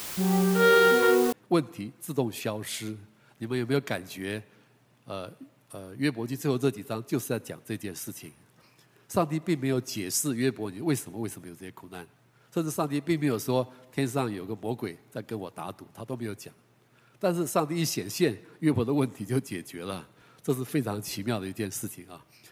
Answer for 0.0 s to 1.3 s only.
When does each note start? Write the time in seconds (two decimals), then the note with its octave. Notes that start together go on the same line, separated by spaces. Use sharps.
0.17 F#3 G4
0.57 A#4
0.91 B3 F#4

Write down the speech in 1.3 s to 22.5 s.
问题自动消失。你们有没有感觉？呃呃，约伯记最后这几章就是在讲这件事情。上帝并没有解释约伯你为什么为什么有这些苦难，甚至上帝并没有说天上有个魔鬼在跟我打赌，他都没有讲。但是上帝一显现，约伯的问题就解决了，这是非常奇妙的一件事情啊！